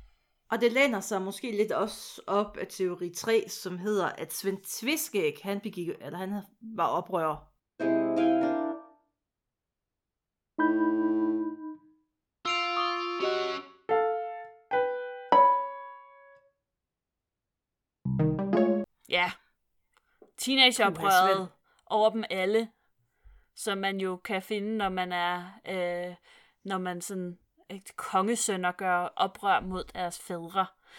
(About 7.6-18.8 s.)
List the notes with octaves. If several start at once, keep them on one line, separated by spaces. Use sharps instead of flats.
C3 G#3 E4 C5
E4 F5 G5 G#5
D4 A#4
A2 D#4 B5 G6
F4 E6 D7 F7
C#6 D#6 G7
C#4 F#4 G4 D#5 F#5
A4 F5
B4 G5
C#5 B5
C2
D#3
G3
G#3 A3 F4 C#5